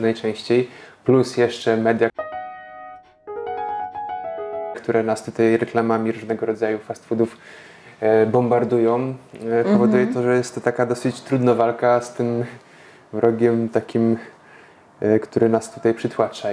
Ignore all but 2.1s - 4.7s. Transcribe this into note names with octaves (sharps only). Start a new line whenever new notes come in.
D#5
F#5
G#4
A#4
F#5
G#5
G#5
F#5
G#5
F#5
E5
G#4
E5